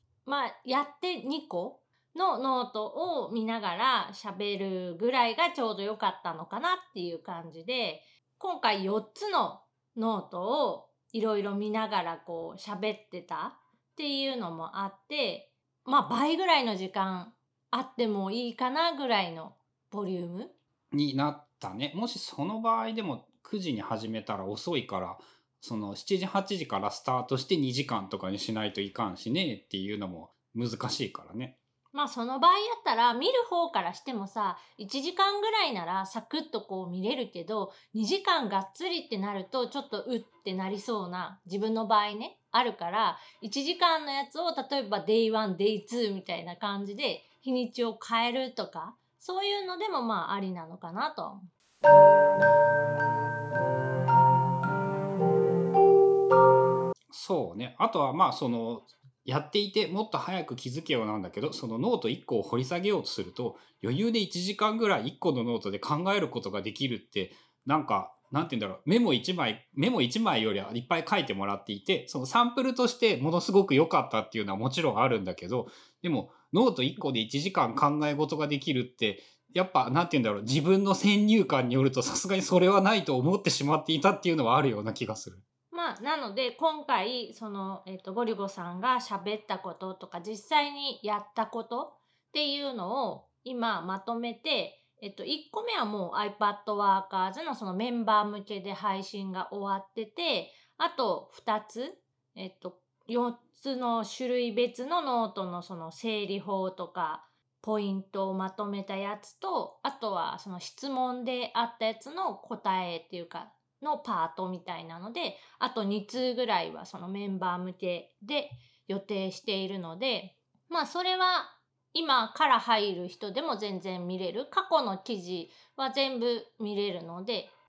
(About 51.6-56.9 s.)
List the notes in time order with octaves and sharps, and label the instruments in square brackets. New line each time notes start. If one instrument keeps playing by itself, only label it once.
[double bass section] D3 G3 [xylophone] D5 A#5 G6
[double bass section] A#2 D3 [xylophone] D5 A#5 G6
[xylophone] D5 A#5 G6
[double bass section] C3 F3 [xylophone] D5 A#5 G6
[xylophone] F5 A#5 F6
[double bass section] D3 G3 [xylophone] F5 A#5 F6
[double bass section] C3 F3 [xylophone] G4 A#4 G5
[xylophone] G4 A#4 G5
[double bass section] C3 F3 [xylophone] G4 C5 A#5 D6 F6